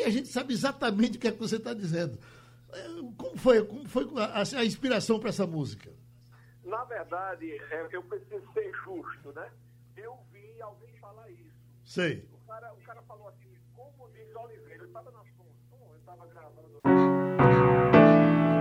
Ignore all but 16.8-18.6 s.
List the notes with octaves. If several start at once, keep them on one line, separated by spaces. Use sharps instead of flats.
C#3 F#3 C#4 F#4
C#2 B2 F#3 B3
E3 A3 D4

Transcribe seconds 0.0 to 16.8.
a gente sabe exatamente o que é que você está dizendo. Como foi, como foi a, a inspiração para essa música? Na verdade, é, eu preciso ser justo, né? Eu vi alguém falar isso. Sei. O cara, o cara falou assim, como diz Oliveira, eu estava na Som, eu estava gravando